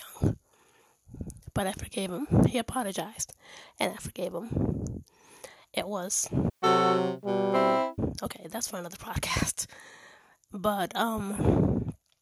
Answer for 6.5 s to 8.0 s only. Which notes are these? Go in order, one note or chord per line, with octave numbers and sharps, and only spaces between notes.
C3 F#3 F#4 A4
B2 G3
C4 E4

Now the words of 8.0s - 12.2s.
okay. That's for another podcast. But um,